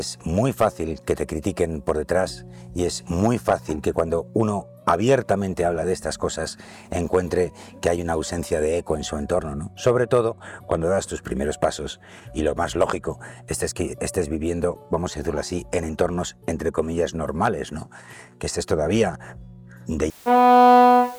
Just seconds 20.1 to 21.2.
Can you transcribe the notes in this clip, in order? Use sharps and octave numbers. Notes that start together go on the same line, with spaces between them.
B3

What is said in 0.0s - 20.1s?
es muy fácil que te critiquen por detrás y es muy fácil que cuando uno abiertamente habla de estas cosas encuentre que hay una ausencia de eco en su entorno, ¿no? Sobre todo cuando das tus primeros pasos y lo más lógico es que estés viviendo, vamos a decirlo así, en entornos entre comillas normales, ¿no? Que estés todavía de